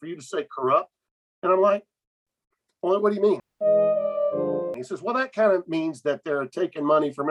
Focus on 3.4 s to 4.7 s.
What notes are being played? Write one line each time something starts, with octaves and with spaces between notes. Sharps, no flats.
G#2 E3 G#3 D#5
D5
G2 D3 F3 G#3 C5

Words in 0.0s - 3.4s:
for you to say corrupt?" And I'm like, well, what do you mean?